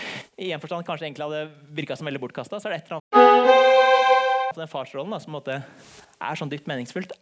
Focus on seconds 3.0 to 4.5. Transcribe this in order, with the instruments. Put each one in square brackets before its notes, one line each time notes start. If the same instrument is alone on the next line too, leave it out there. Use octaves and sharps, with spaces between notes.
[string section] B3 [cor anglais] G#4
[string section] C5 [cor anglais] G5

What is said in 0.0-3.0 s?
i en forstand kanskje egentlig hadde virka som veldig bortkasta, så er det et eller